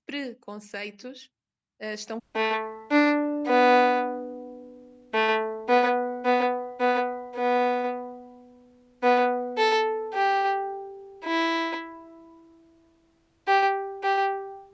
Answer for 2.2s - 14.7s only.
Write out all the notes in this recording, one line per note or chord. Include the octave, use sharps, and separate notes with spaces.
A3
D4
B3
A3
B3
B3
B3
B3
B3
A4
G4
E4
G4
G4